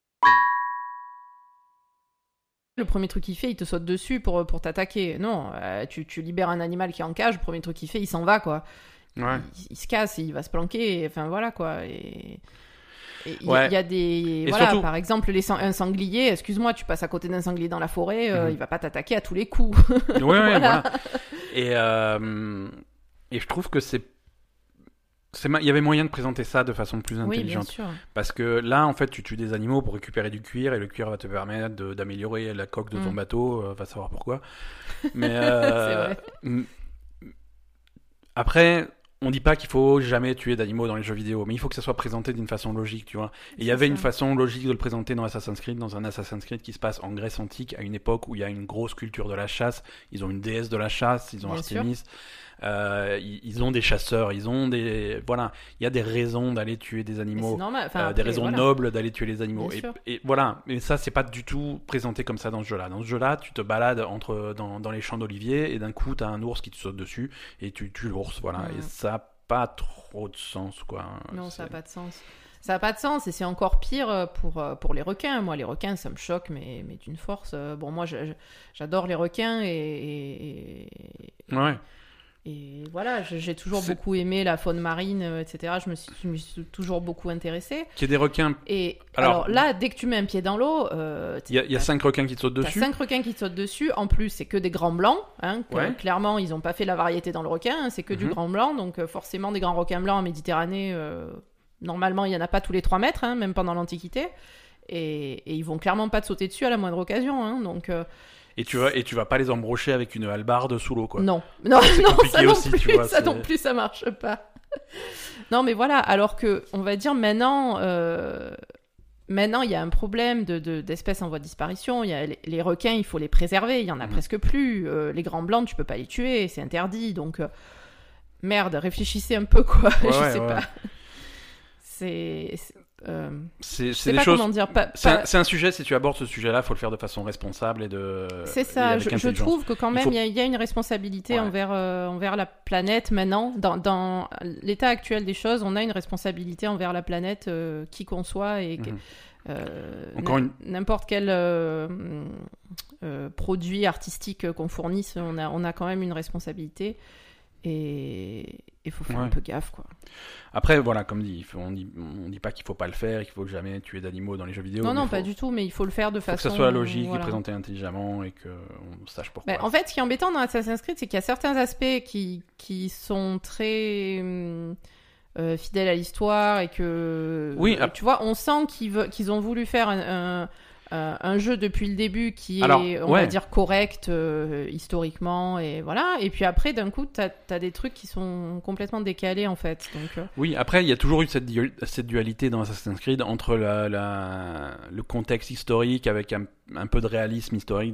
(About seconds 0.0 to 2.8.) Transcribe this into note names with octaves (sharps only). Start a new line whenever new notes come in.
B5 C#6 G#6 A#6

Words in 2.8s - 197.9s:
Le premier truc qu'il fait, il te saute dessus pour, pour t'attaquer. Non, euh, tu, tu libères un animal qui est en cage, le premier truc qu'il fait, il s'en va quoi. Ouais. Il, il se casse, il va se planquer. et- Enfin voilà quoi. Et. Il y, a- Ouais. il y a des Et voilà surtout- par exemple les un sanglier excuse-moi tu passes à côté d'un sanglier dans la forêt euh, Mhm. il va pas t'attaquer à tous les coups Ouais, ouais, Voilà. voilà. Et, euh, et je trouve que c'est. Il y avait moyen de présenter ça de façon plus oui bien intelligente. sûr Parce que là, en fait, tu tues des animaux pour récupérer du cuir et le cuir va te permettre d'améliorer la coque de ton Mm. bateau, euh, va savoir pourquoi. Mais euh, vrai. après, on dit pas qu'il faut jamais tuer d'animaux dans les jeux vidéo, mais il faut que ça soit présenté d'une façon logique, tu vois. Et il y avait ça. une façon logique de le présenter dans Assassin's Creed, dans un Assassin's Creed qui se passe en Grèce antique, à une époque où il y a une grosse culture de la chasse. Ils ont une déesse de la chasse, ils ont Bien sûr. Euh, ils, ils ont des chasseurs, ils ont des voilà, il y a des raisons d'aller tuer des animaux. normal enfin, Euh, des raisons voilà. nobles d'aller tuer les animaux. Et, et voilà, mais ça c'est pas du tout présenté comme ça dans ce jeu-là. Dans ce jeu-là, tu te balades entre dans, dans les champs d'olivier et d'un coup t'as un ours qui te saute dessus et tu tues l'ours, voilà. Et ça a pas trop de sens, quoi. Non, ça n'a C'est- pas de sens. ça a pas de sens et c'est encore pire euh, pour, pour les requins. Moi, les requins, ça me choque, mais, mais d'une force. Bon, moi, j'adore les requins et, et, et- Ouais. Et voilà, j'ai toujours beaucoup aimé la faune marine, euh, etc. Je me suis, je me suis toujours beaucoup intéressée. Qu'il y ait des requins. Et Alors- alors, là, dès que tu mets un pied dans l'eau, euh, Il y a, y cinq requins qui te sautent dessus. cinq requins qui te sautent dessus. En plus, c'est que des grands blancs. Hein, que, Ouais. Clairement, ils n'ont pas fait la variété dans le requin. hein, c'est que du Mhm. grand blanc. Donc, euh, forcément, des grands requins blancs en Méditerranée, euh, normalement, il n'y en a pas tous les 3 mètres, hein, même pendant l'Antiquité. Et, et ils vont clairement pas te sauter dessus à la moindre occasion. donc, euh, Et tu vas, et tu vas pas les embrocher avec une hallebarde sous l'eau, quoi. non. Non, non ça non aussi, plus, tu vois, ça non plus, ça marche pas. non, mais voilà. Alors que, on va dire maintenant. euh, Maintenant, il y a un problème de, de- d'espèces en voie de disparition. Il y a les, les requins, il faut les préserver. Il y en a Mhm. presque plus. Euh, les grands blancs, tu peux pas les tuer, c'est interdit. Donc, euh, merde, réfléchissez un peu, quoi. Ouais, je ouais, sais ouais. pas. C'est, euh, C'est des choses. C'est un, sujet, si tu abordes ce sujet-là, faut le faire de façon responsable et de. C'est ça, je, trouve que quand Il même faut- il y, a, il y a une responsabilité Ouais. envers, euh, envers la planète maintenant. Dans, dans l'état actuel des choses, on a une responsabilité envers la planète, euh, qui qu'on soit et Mhm. Encore n'importe quel produit artistique qu'on fournisse, on a, on a quand même une responsabilité et il faut faire un peu gaffe quoi. Après, voilà, comme dit, faut- on dit, on dit pas qu'il faut pas le faire, qu'il faut jamais tuer d'animaux dans les jeux vidéo. non, non, faut- pas du tout, mais il faut le faire de faut que façon. ça soit logique voilà. et présenté intelligemment et que on sache pourquoi. En fait, ce qui est embêtant dans Assassin's Creed, c'est qu'il y a certains aspects qui, qui sont très hum, euh, fidèles à l'histoire et que. Oui, euh, Tu vois, on sent qu'ils qu'ils ont voulu faire un, un, un- un jeu depuis le début qui est, on ouais. va dire, correct euh, historiquement et voilà. Et puis après, d'un coup, t'as as des trucs qui sont complètement décalés en fait. Donc, euh, Oui, après, il y a toujours eu cette, du- cette dualité dans Assassin's Creed entre la, la- le contexte historique avec un, un peu de réalisme historique.